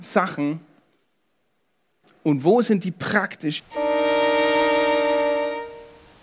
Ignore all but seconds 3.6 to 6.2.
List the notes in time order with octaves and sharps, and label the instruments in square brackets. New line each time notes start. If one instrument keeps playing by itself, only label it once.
[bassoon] D4 [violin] D#4 A#4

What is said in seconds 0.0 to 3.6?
Sachen. Und wo sind die praktisch